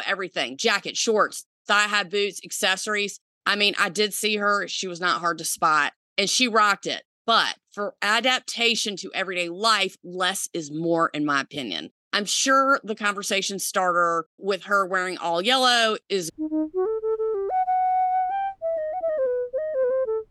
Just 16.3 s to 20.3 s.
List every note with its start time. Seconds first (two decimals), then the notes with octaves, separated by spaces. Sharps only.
16.38 D#4
16.50 D#4
16.75 F#4
16.86 A4
17.02 A4
17.18 A4
17.34 G4
17.50 F#5
17.66 F#5
18.31 G5
18.62 E5
18.77 D#5
18.93 F#5
19.02 E5
19.09 D#5
19.18 C5
19.26 B4
19.53 C5
19.58 D#5
19.74 C5
19.84 B4
19.90 C5
20.06 A4